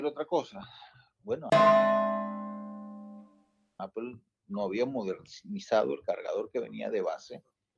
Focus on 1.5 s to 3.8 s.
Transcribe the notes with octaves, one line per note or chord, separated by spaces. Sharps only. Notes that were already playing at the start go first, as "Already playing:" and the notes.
G#3 C4 D4 D#5 E5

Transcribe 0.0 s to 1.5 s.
otra cosa. Bueno,